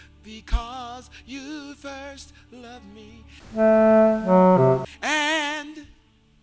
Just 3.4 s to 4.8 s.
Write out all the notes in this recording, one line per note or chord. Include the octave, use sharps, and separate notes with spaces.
A3
F#3
C3